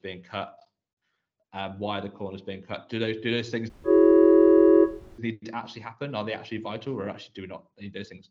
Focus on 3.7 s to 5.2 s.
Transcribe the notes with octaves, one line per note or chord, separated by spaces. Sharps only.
E4 F#4 G#4 C#5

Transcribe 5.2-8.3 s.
need to actually happen? Are they actually vital, or actually do not need those things